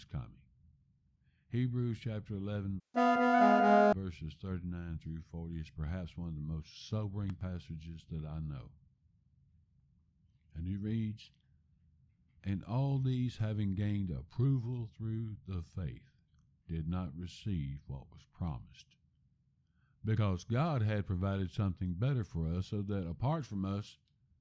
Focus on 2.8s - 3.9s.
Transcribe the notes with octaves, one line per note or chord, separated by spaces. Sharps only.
B3 F5
B3
F#5
G#3 F5
G#3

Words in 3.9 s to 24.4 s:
verses 39 through 40 is perhaps one of the most sobering passages that I know. And he reads, And all these, having gained approval through the faith, did not receive what was promised because God had provided something better for us so that apart from us,